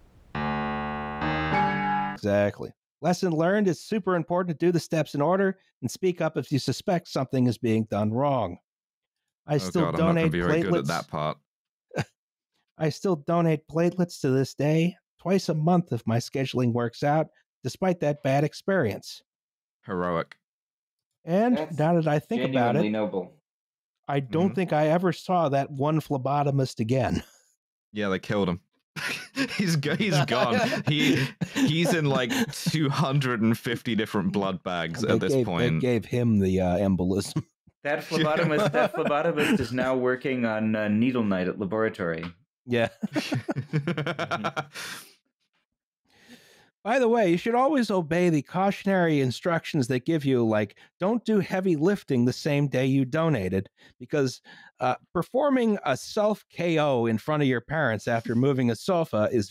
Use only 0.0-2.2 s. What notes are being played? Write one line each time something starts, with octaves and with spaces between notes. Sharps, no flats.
D2
D#2 D#4
D3 G3 G#5 C#7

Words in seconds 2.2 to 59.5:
Exactly. Lesson learned is super important to do the steps in order and speak up if you suspect something is being done wrong. I Oh still god, I'm not going to donate very good at platelets. that part. I still donate platelets to this day, twice a month if my scheduling works out, despite that bad experience. Heroic. And That's now that I think about it, noble. I don't Mhm. think I ever saw that one phlebotomist again. Yeah, they killed him. he's he's gone. He he's in like 250 different blood bags They at this gave, they point. gave him the uh, embolism. That phlebotomist, that phlebotomist is now working on uh, needle night at laboratory. Yeah. By the way, you should always obey the cautionary instructions they give you, like don't do heavy lifting the same day you donated, because uh, performing a self KO in front of your parents after moving a sofa is